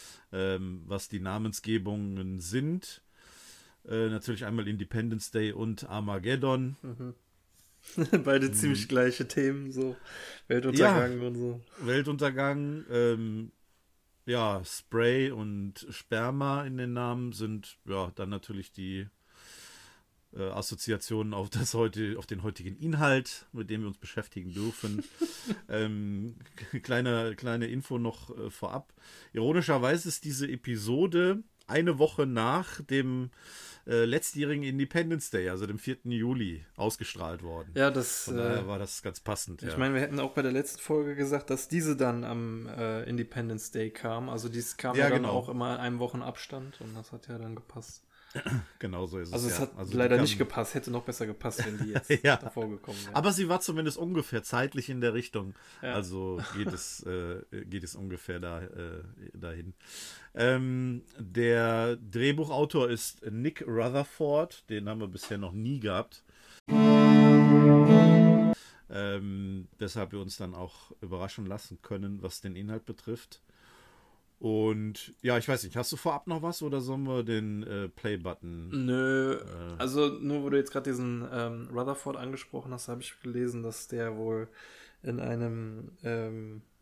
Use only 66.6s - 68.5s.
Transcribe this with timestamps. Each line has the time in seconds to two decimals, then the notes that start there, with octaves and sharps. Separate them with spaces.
66.71 D3 A3
67.49 D3
67.87 E3 A3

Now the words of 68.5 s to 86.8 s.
Ähm, deshalb wir uns dann auch überraschen lassen können, was den Inhalt betrifft. Und ja, ich weiß nicht, hast du vorab noch was oder sollen wir den äh, Play-Button? Nö, äh, also nur wo du jetzt gerade diesen ähm, Rutherford angesprochen hast, habe ich gelesen, dass der wohl in einem ähm,